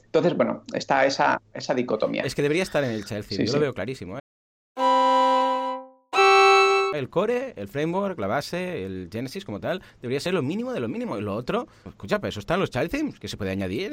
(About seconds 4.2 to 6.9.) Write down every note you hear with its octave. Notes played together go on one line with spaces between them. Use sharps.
C4 B5
G4 C#6 E6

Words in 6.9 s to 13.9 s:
¿eh? El core, el framework, la base, el Genesis como tal, debería ser lo mínimo de lo mínimo. Y lo otro, pues, escucha, para eso están los child themes, que se puede añadir